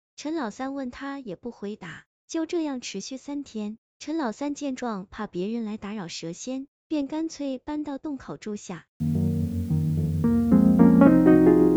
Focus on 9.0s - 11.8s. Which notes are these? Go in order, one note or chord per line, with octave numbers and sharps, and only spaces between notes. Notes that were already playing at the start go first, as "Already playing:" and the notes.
Already playing: F#2 D#3 A#3
F#2
F2
D#3
F2
C2 A#3
F3 G#3 C4
F3 A#3 C#4
C#4
C2 C4 D#4
D#4 F#4
C2
F4 G#4